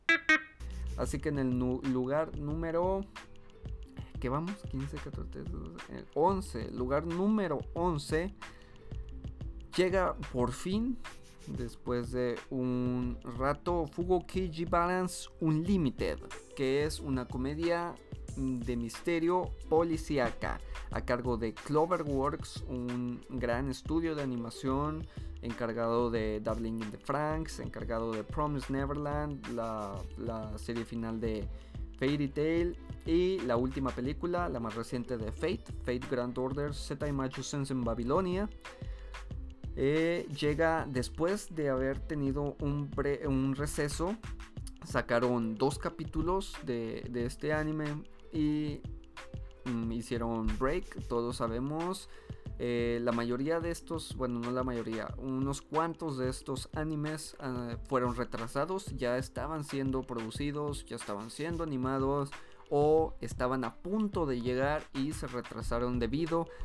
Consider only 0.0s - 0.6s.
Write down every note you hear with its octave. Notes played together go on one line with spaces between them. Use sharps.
E4
D#4